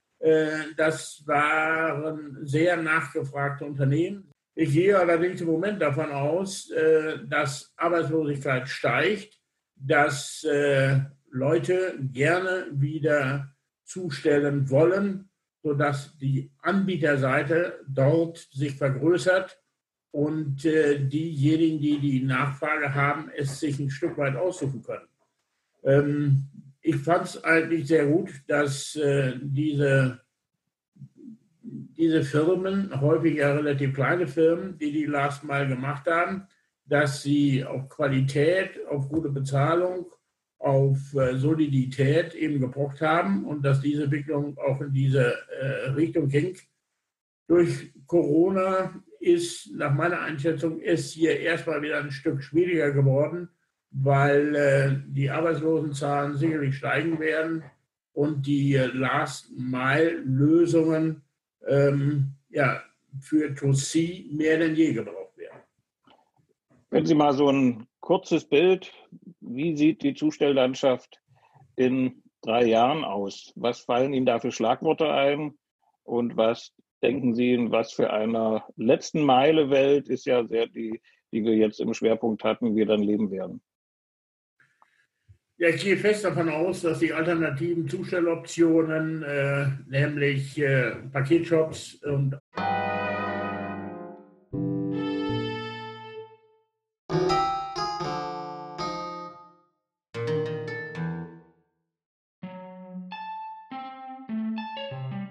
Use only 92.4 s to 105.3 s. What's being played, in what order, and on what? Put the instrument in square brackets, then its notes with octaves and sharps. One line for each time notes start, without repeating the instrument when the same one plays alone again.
[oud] G2 [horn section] F3 G#3 [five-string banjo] F#3 [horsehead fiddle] B4 D#5
[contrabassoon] G2 [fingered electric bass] C3 F3
[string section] A4
[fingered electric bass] A#2
[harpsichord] A1 D2 F3
E5 F5 G5 A#5 D6 D#6
F4 G#4
D3 F3
F3 D#4
[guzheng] A#2
D#3
D#3
A4
E2
[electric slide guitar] F#3
A5
C4
A3
A5
C#5
C3
G3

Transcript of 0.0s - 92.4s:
äh, das waren sehr nachgefragte Unternehmen. Ich gehe allerdings im Moment davon aus, äh, dass Arbeitslosigkeit steigt, dass äh, Leute gerne wieder zustellen wollen, sodass die Anbieterseite dort sich vergrößert und äh, diejenigen, die die Nachfrage haben, es sich ein Stück weit aussuchen können. Ähm, ich fand es eigentlich sehr gut, dass äh, diese, diese Firmen, häufig ja relativ kleine Firmen, die die Last Mile gemacht haben, dass sie auf Qualität, auf gute Bezahlung, auf äh, Solidität eben gepocht haben und dass diese Entwicklung auch in diese äh, Richtung ging. Durch Corona ist nach meiner Einschätzung ist hier erstmal wieder ein Stück schwieriger geworden, weil äh, die Arbeitslosenzahlen sicherlich steigen werden und die Last-Mile-Lösungen ähm, ja, für To C mehr denn je gebraucht werden. Wenn Sie mal so ein kurzes Bild, wie sieht die Zustelllandschaft in drei Jahren aus? Was fallen Ihnen da für Schlagworte ein und was denken Sie, in was für einer letzten Meile Welt ist ja sehr die, die wir jetzt im Schwerpunkt hatten, wir dann leben werden? Ja, ich gehe fest davon aus, dass die alternativen Zustelloptionen, äh, nämlich äh, Paketshops und